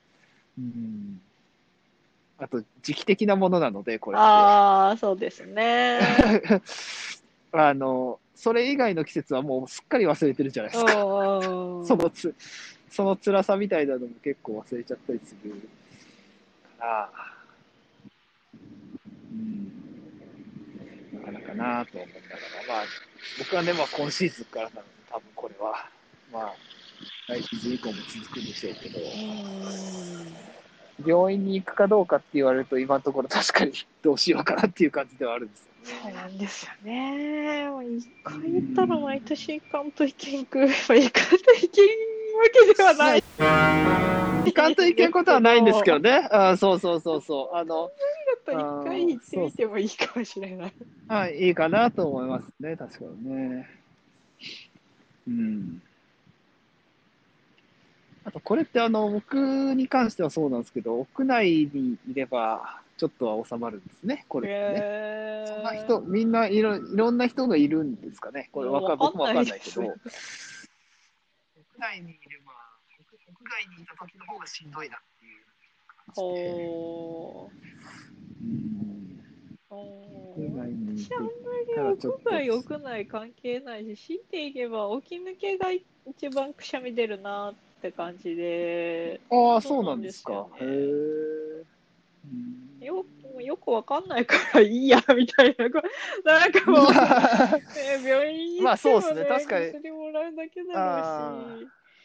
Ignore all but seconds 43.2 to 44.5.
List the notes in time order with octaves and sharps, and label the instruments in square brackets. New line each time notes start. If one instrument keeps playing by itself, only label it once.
[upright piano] E1 E2 C3 [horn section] D#3
[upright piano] B1 A2 E3 A3 D#4 [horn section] F#3
[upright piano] D#3 B3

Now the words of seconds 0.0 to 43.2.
うん、あと時期的なものなので、これって。ああ、そうですね。あの、それ以外の季節はもうすっかり忘れてるじゃないですか。うん そのつ、その辛さみたいなのも結構忘れちゃったりするから、うん、なかなかなと思いながら、まあ、僕はね、まあ今シーズンからなので、多分これは、まあ、来シーズン以降も続くでしょうけど、病院に行くかどうかって言われると、今のところ確かにどうしようかなっていう感じではあるんですよそうね。なんですよね。もう一回行ったら毎年行かんといけんく、まあ行かんといけんわけではまあ、ない。